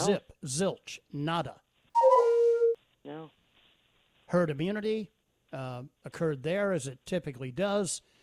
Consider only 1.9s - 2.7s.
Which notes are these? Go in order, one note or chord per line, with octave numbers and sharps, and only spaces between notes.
A#5
C5
B5
A#4